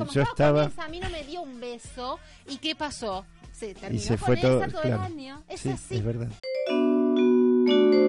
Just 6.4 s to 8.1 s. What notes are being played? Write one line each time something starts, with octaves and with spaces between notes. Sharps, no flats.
C5
D5
B3 D4 F#4 E5
B3 F#4
A3 D4 F#4 D5
C5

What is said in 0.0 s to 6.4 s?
no. Yo estaba con esa, a mí no me dio un beso. ¿Y qué pasó? Se terminó se con fue esa todo claro. el año. Es Sí, así. es verdad.